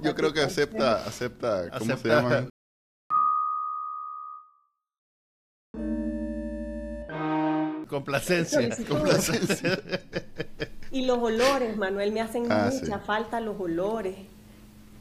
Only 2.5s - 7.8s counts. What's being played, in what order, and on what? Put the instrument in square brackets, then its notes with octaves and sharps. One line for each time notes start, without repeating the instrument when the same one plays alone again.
[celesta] D6 D#6
[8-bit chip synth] A1 D5 [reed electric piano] A3 A#3 D#4
[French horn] D#3 [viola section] D#4 E4 F#4 [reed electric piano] G6